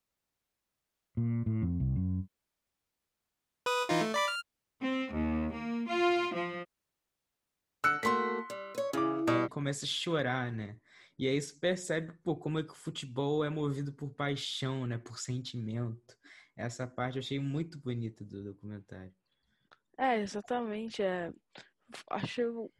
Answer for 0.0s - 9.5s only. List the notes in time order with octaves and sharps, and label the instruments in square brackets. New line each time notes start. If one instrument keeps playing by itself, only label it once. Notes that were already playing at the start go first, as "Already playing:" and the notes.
[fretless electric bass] A#2
A2
F2
C2
F#2
[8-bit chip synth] B4 D#6
E3 D#4 F4
A3
D5 B5 D6
F6
[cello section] C4
D#2
A#3
F4
F3
[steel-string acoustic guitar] D3 [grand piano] E6 F#6 C#7
[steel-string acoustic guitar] A3 A#3 F#4 [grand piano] C6 B6
[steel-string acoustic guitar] G3
B4 C#5
[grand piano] C#3 D6 [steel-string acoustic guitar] E3
[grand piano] B2 [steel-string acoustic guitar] G3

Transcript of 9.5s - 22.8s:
começa a chorar, né? E aí você percebe, pô, como é que o futebol é movido por paixão, né? Por sentimento. Essa parte eu achei muito bonita do documentário. É, exatamente. É acho